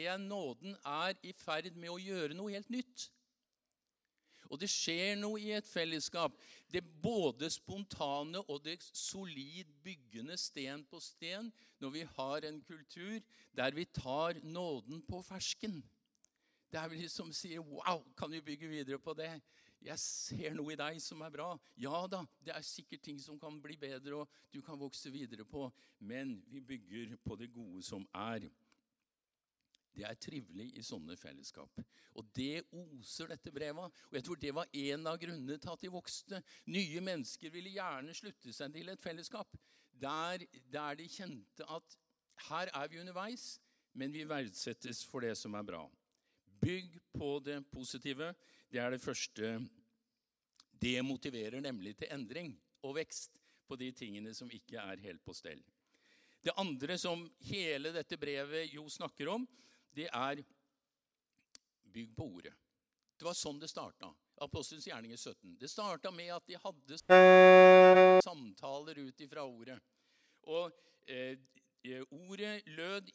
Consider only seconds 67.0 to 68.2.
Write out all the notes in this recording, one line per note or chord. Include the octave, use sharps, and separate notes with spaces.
F#3
F#3